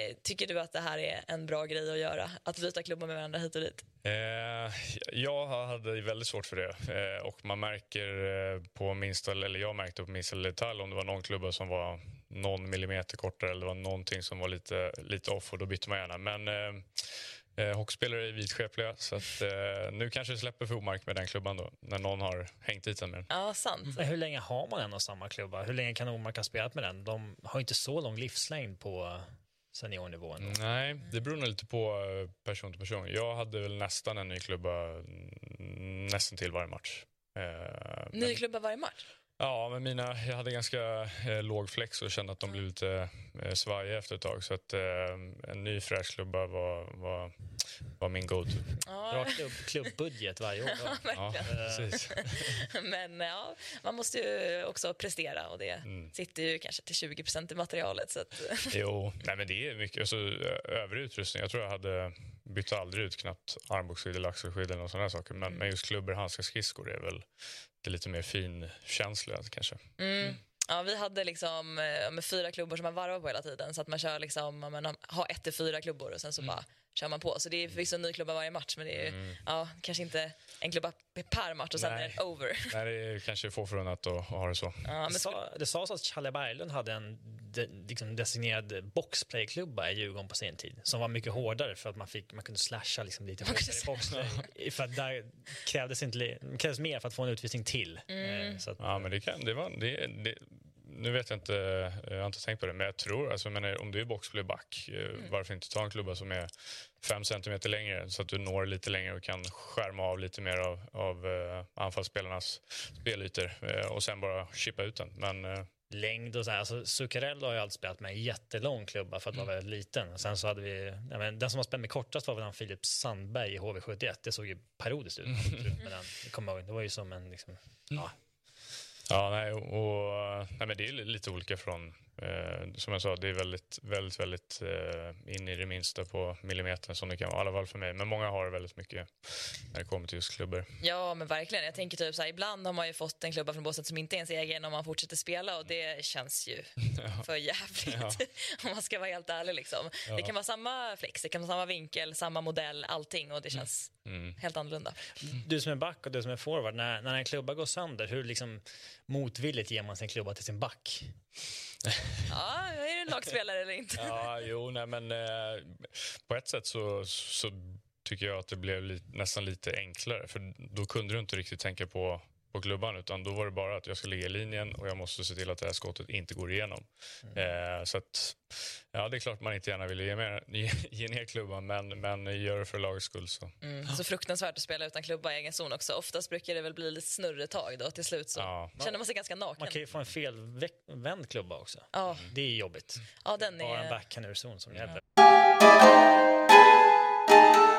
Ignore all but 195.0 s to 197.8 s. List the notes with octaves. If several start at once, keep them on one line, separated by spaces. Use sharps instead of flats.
G4 F5 G#5
E4 G#4 D5 D#5
D#4 C5 G5
G#4 B4 G#5 A5
D#4 G#4 A5
A4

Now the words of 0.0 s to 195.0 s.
tycker du att det här är en bra grej att göra? Att byta klubbar med varandra hit och dit? Eh, jag hade väldigt svårt för det. Eh, och man märker eh, på minsta, eller jag märkte på minsta detalj om det var någon klubba som var någon millimeter kortare eller det var någonting som var lite, lite off och då bytte man gärna. Men eh, eh hockeyspelare är vidskepliga så att, eh, nu kanske det släpper för Omark med den klubban då när någon har hängt dit den med den. Ja, sant. Men hur länge har man en och samma klubba? Hur länge kan Omark ha spelat med den? De har inte så lång livslängd på seniornivån? Nej, det beror nog lite på eh, person till person. Jag hade väl nästan en ny klubba nästan till varje match. Eh, ny men... klubba varje match? Ja, men mina, jag hade ganska eh, låg flex och kände att de blev lite eh, svajiga efter ett tag. Så att, eh, en ny fräsch klubba var, var, var min go-to. Ja. Bra klubb, klubbbudget varje år. ja, precis. men ja, man måste ju också prestera och det mm. sitter ju kanske till 20% i materialet. Så att... jo, nej, men det är mycket. Alltså, övrig utrustning, jag tror jag hade bytte aldrig ut knappt armbågsskidor, axelskidor och sådana saker. Men, mm. men just klubbor, handskar, skridskor är väl det lite mer finkänsliga kanske. Mm. Ja, vi hade liksom eh, med fyra klubbor som man varvar på hela tiden så att man kör liksom, man har ett till fyra klubbor och sen så mm. bara kör man på. Så det är förvisso en ny klubba varje match men det är mm. ja, kanske inte en klubba per match och sen Nej. är det over. Nej, det är kanske få förunnat att ha det så. Ja, men... det, sa, det sades att Challe Berglund hade en de, liksom designerad boxplayklubba i Djurgården på sin tid som var mycket hårdare för att man, fick, man kunde slasha liksom lite hårdare i boxplay. för att där krävdes, inte, krävdes mer för att få en utvisning till. Mm. Eh, Så att, Ja, men det kan, det var, det, det, nu vet jag inte, jag har inte tänkt på det, men jag tror, alltså, jag menar, om du är boxplay back, eh, varför inte ta en klubba som är fem centimeter längre så att du når lite längre och kan skärma av lite mer av, av eh, anfallsspelarnas spelytor eh, och sen bara chippa ut den. Men eh, längd och så här. Alltså, Zuccarello har ju alltid spelat med en jättelång klubba för att vara väldigt liten. Sen så hade vi, ja, men, den som har spelat med kortast var väl han Filip Sandberg i HV71. Det såg ju parodiskt ut. med den. Jag kommer ihåg, det var ju som en liksom, ja, Ja, nej, och, nej, men det är lite olika från... Eh, som jag sa, det är väldigt, väldigt, väldigt eh, in i det minsta på millimetern som det kan vara, i alla fall för mig. Men många har väldigt mycket när det kommer till just klubbor. Ja, men verkligen. Jag tänker typ så här, ibland har man ju fått en klubba från båset som inte är ens egen om man fortsätter spela och det känns ju för jävligt Ja. om man ska vara helt ärlig. Liksom. Ja. Det kan vara samma flex, det kan vara samma vinkel, samma modell, allting och det känns Mm. helt annorlunda. Du som är back och du som är forward, när, när en klubba går sönder, hur liksom motvilligt ger man sin klubba till sin back? Ja, är du en lagspelare eller inte? Ja, jo, nej, men eh, på ett sätt så, så tycker jag att det blev li, nästan lite enklare. För då kunde du inte riktigt tänka på, på klubban utan då var det bara att jag ska ligga i linjen och jag måste se till att det här skottet inte går igenom. Eh, så att, ja, det är klart man inte gärna vill ge, mer, ge, ge ner klubban men, men gör det för lagets skull så. Mm. Så fruktansvärt att spela utan klubba i egen zon också. Oftast brukar det väl bli lite snurretag då till slut så Ja. känner man sig ganska naken. Man kan ju få en felvänd klubba också. Ja. Det är jobbigt. Ja, den Bara en är... backhand ur zon som gäller.